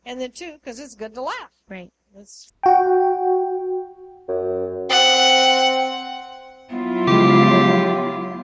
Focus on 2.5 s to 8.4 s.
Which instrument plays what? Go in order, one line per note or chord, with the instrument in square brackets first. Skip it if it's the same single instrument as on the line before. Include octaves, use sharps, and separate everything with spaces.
[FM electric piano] F#4 G5
[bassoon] F#2
[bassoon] C4 [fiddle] F#5
[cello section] F#3 E4 F4 [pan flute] B3
[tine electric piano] C#3 F3 G#3 [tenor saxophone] G4
[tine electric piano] C#5